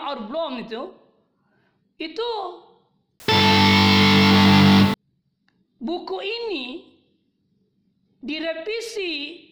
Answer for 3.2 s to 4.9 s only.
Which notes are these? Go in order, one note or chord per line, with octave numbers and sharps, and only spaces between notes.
G2 A4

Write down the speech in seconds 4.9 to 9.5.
Buku ini direvisi